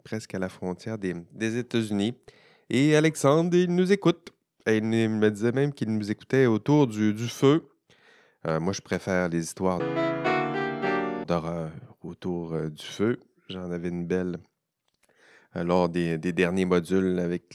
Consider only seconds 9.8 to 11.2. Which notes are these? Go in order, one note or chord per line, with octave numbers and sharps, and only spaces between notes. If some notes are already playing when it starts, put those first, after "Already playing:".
Already playing: C#3 E3 B3
E4
D3 A#3 E4 F#4
G4
F#3 A#3 D4 G4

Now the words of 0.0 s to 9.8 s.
presque à la frontière des, États-Unis. Et Alexandre, il nous écoute. Il me disait même qu'il nous écoutait autour du, feu. moi, je préfère les histoires